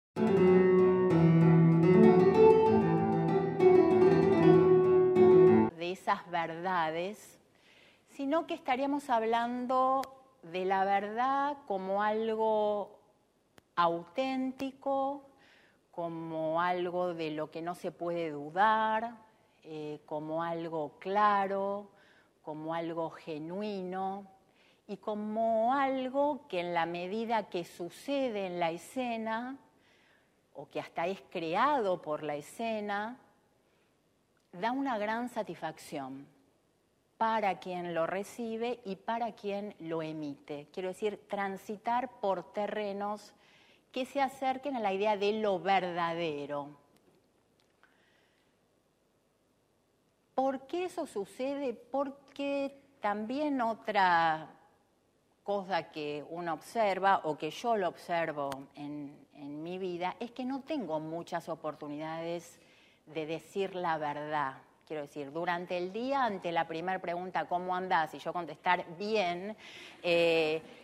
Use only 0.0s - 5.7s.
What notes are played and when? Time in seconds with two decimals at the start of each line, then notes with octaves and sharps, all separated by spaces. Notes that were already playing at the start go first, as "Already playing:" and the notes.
0.16 B2 A3
0.27 G3
0.37 F#3
0.47 B2
0.78 B2
1.10 B2 E3
1.41 B2
1.72 B2
1.83 F#3
1.94 A3
2.03 B2 F#4
2.19 G4
2.34 B2 A4
2.50 A4
2.66 A2 G4
2.81 E3
2.97 A2
3.12 E3
3.28 B2 G4
3.59 B2 F#4
3.75 E4
3.90 A2 F#4
4.01 G4
4.06 E3
4.11 G4
4.22 A2 G4
4.32 E4
4.37 E3
4.42 F#4
4.53 B2
4.84 B2
5.15 A2 F#4
5.31 E3
5.47 A2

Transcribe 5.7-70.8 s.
de esas verdades sino que estaríamos hablando de la verdad como algo auténtico, como algo de lo que no se puede dudar, eh, como algo claro, como algo genuino y como algo que en la medida que sucede en la escena, o que hasta es creado por la escena, da una gran satisfacción para quien lo recibe y para quien lo emite. Quiero decir, transitar por terrenos que se acerquen a la idea de lo verdadero. ¿Por qué eso sucede? Porque también otra cosa que uno observa o que yo lo observo en, en mi vida es que no tengo muchas oportunidades de decir la verdad Quiero decir, durante el día, ante la primera pregunta, ¿cómo andás? Y yo contestar bien, eh,